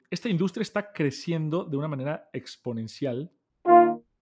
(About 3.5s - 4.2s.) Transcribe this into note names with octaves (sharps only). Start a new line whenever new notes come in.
D#3 A#3 F4